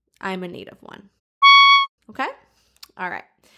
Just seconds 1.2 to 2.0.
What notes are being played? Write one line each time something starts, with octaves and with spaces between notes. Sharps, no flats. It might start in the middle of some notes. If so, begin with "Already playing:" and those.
C#6